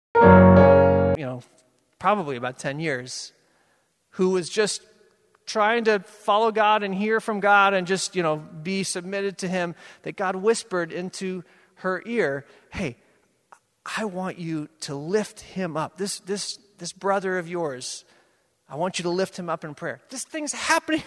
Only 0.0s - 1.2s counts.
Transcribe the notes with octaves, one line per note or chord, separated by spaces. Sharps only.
A#4
F#1 F#2 F#3 A#3 C#5
C#3 A#3 C#4